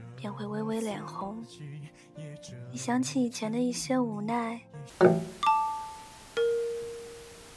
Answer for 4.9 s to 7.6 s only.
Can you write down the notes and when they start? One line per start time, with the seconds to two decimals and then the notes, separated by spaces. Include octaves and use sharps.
5.01 A1 F#3
5.43 A5 D6
6.37 A#4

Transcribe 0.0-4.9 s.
便会微微脸红，你想起以前的一些无奈，